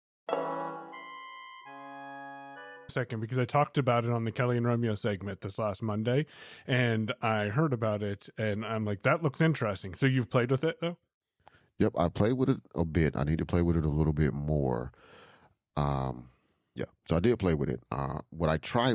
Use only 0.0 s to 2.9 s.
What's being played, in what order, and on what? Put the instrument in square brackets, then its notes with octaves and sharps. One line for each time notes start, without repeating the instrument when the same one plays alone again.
[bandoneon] E3 G3 C#4 [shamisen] C#5 E5
[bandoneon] B5 C6
C#3 G#5
B4 D5 F#6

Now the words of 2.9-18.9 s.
second because I talked about it on the Kelly and Romeo segment this last Monday, and I heard about it, and I'm like, that looks interesting. So you've played with it though? Yep, I played with it a bit. I need to play with it a little bit more. Um, yeah, so I did play with it. Uh, what I tried